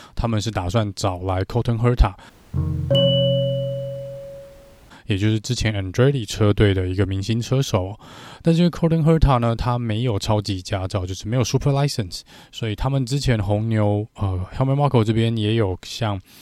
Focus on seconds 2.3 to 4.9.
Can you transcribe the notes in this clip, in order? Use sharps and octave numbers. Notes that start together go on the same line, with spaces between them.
F1 D#3
C3 F3 C#5 F#7